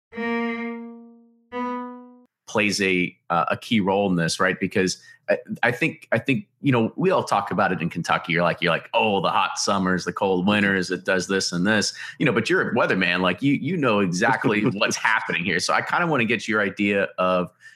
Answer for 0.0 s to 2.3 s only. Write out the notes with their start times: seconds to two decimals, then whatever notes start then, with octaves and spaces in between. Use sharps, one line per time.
0.14 A#3
1.52 B3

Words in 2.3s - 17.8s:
plays a uh, a key role in this right? Because I, I, think i think you know we all talk about it in kentucky. You're like you're like oh the hot summers the cold winters it does this and this. You know but you're a weatherman. Like you you know exactly what's happening here. So i kind of want to get your idea of